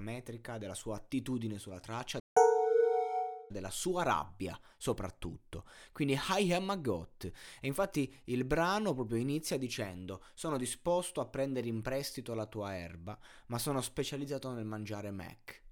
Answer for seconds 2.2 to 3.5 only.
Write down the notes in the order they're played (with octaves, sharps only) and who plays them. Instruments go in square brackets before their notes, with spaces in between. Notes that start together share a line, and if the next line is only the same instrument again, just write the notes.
[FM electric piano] A4 A#4 F#5